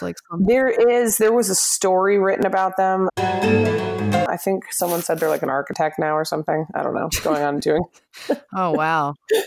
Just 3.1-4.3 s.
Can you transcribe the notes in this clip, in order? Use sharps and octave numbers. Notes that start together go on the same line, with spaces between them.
F#3 G3
G#2 A#3 A4
E3
F#3
G#2
D#3 C5 F5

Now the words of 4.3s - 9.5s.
I think someone said they're like an architect now or something. I don't know. what's Going on doing oh wow